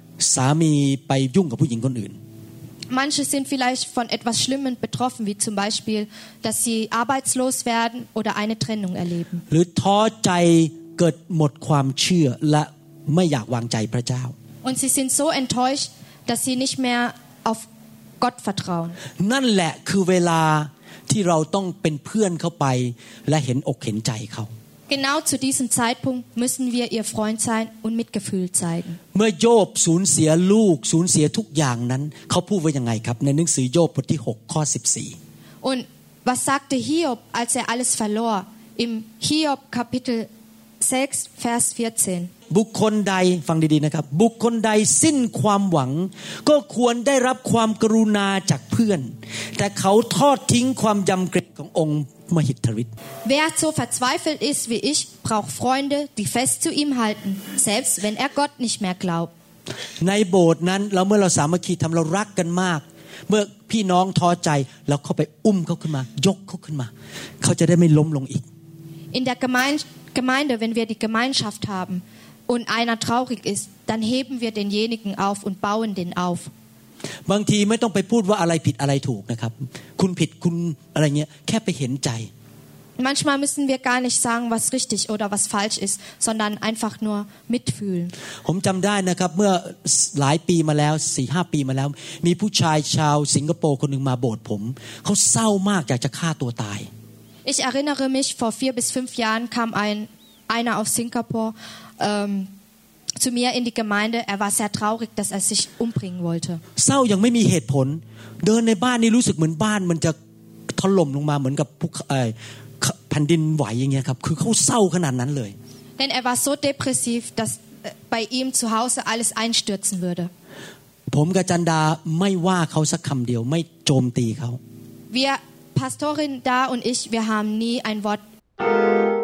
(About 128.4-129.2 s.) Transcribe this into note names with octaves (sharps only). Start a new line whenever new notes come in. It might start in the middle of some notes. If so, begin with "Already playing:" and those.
G#3 B3 F4 G4 A4 A#4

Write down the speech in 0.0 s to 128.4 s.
สามีไปยุ่งกับผู้หญิงคนอื่น Manche sind vielleicht von etwas Schlimmem betroffen, wie zum Beispiel, dass sie arbeitslos werden oder eine Trennung erleben. หรือท้อใจเกิดหมดความเชื่อและไม่อยากวางใจพระเจ้า Und sie sind so enttäuscht, dass sie nicht mehr auf Gott vertrauen. นั่นแหละคือเวลาที่เราต้องเป็นเพื่อนเข้าไปและเห็นอกเห็นใจเขา Genau zu diesem Zeitpunkt müssen wir ihr Freund sein und Mitgefühl zeigen. เมื่อโยบสูญเสียลูกสูญเสียทุกอย่างนั้นเขาพูดว่ายังไงครับในหนังสือโยบบทที่6ข้อ 14 Und was sagte Hiob, als er alles verlor? Im Hiob Kapitel 6, Vers 14. บุคคลใดฟังดีๆนะครับ บุคคลใดสิ้นความหวังก็ควรได้รับความกรุณาจากเพื่อนแต่เขาทอดทิ้งความยำเกรงขององค์มหิทธฤทธิ์ Wer so verzweifelt ist wie ich, braucht Freunde, die fest zu ihm halten, selbst wenn er Gott nicht mehr glaubt. ในโบสถ์นั้นเราเมื่อเราสามัคคีทำเรารักกันมากเมื่อพี่น้องท้อใจเราเข้าไปอุ้มเขาขึ้นมา ยกเขาขึ้นมาเขาจะได้ไม่ล้มลงอีก In der Gemein- Gemeinde, wenn wir die Gemeinschaft haben und einer traurig ist, dann heben wir denjenigen auf und bauen den auf. บางทีไม่ต้องไปพูดว่าอะไรผิดอะไรถูกนะครับคุณผิดคุณอะไรเงี้ยแค่ไปเห็นใจ Manchmal müssen wir gar nicht sagen, was richtig oder was falsch ist, sondern einfach nur mitfühlen. ผมจำได้นะครับเมื่อหลายปีมาแล้วสี่ห้าปีมาแล้วมีผู้ชายชาวสิงคโปร์คนหนึ่งมาโบสถ์ผมเขาเศร้ามากอยากจะฆ่าตัวตาย Ich erinnere mich, vor vier bis fünf Jahren kam ein, einer aus Singapur ähm, zu mir in die Gemeinde. Er war sehr traurig, dass er sich umbringen wollte. เศร้ายังไม่มีเหตุผลเดินในบ้านนี่รู้สึกเหมือนบ้าน มันจะถล่มลงมาเหมือนกับภูเขาเอ่อแผ่นดินไหวอย่างเงี้ยครับคือเขาเศร้าขนาดนั้นเลย Denn er war so depressiv, dass äh, bei ihm zu Hause alles einstürzen würde. ผมกับจันดาไม่ว่าเขาสักคำเดียวไม่โจมตีเขา Wir, Pastorin da und ich, wir haben nie ein Wort